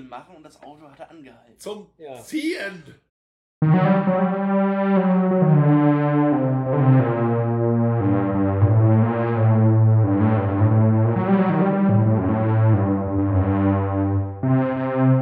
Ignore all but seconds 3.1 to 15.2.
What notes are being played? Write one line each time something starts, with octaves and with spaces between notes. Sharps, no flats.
D#3
F#3
G3
F#3
G3
F#3
F#3
D#3
D3
C3
C3
D3
C3
A#2
G2
G2
A#2
A2
A#2
A2
G2
A2
G2
G2
A2
A2
A#2
F#3
G3
F#3
D#3
G3
G3
A2
A2
F#2
A2
G2
G2
G2
F#2
G2
C3
C3